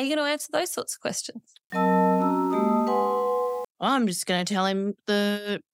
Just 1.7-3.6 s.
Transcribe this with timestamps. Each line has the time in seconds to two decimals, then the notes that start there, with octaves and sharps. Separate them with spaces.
1.72 F#3 C4 A#4 D#5 A5 E6
2.19 C#4 F#4 A#5 E6
2.50 G#3 A#3 G4 D#5 A5 D#6
2.87 B4 F#5 G#5 C6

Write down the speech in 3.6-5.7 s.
I'm just going to tell him the